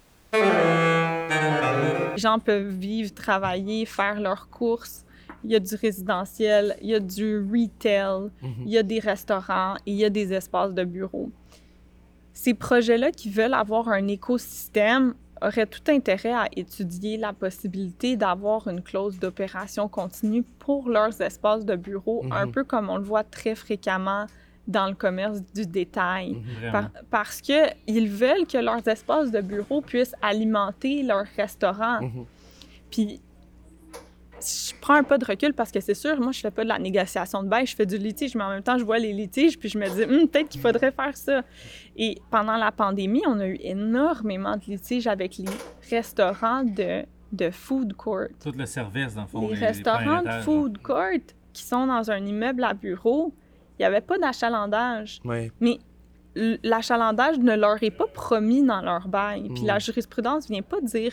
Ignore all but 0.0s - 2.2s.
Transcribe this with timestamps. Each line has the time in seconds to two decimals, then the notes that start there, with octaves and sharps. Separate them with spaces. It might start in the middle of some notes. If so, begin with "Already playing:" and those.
0.33 A3
0.42 G3
0.50 F3
0.58 E3
1.30 D#3
1.40 D#3
1.50 D3
1.61 C3
1.72 C#3
1.82 D#3
1.94 F3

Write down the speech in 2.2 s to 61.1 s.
gens peuvent vivre, travailler, faire leurs courses. Il y a du résidentiel, il y a du retail, Mhm. il y a des restaurants et il y a des espaces de bureaux. Ces projets-là qui veulent avoir un écosystème auraient tout intérêt à étudier la possibilité d'avoir une clause d'opération continue pour leurs espaces de bureaux, Mhm. un peu comme on le voit très fréquemment dans le commerce du détail. Mhm. Par- parce qu'ils veulent que leurs espaces de bureau puissent alimenter leur restaurant. Mhm. Puis, je prends un pas de recul parce que c'est sûr, moi, je fais pas de la négociation de bail, je fais du litige, mais en même temps, je vois les litiges, puis je me dis, Hum, peut-être qu'il faudrait faire ça. Et pendant la pandémie, on a eu énormément de litiges avec les restaurants de, de food court. Tout le service, dans le fond. Les restaurants de food court qui sont dans un immeuble à bureau, il n'y avait pas d'achalandage. Mais l'achalandage ne leur est pas promis dans leur bail. Puis Mm. la jurisprudence vient pas dire